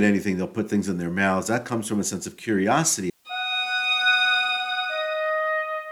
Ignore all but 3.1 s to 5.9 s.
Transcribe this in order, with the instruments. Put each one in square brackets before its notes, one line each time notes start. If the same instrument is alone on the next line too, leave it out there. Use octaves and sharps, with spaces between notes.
[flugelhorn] F#5 [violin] D#6
[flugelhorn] D#5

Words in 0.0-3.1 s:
anything, they'll put things in their mouths. That comes from a sense of curiosity,